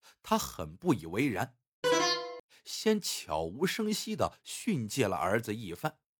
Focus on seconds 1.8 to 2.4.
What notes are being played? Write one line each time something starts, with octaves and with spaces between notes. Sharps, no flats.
B4
E4
F4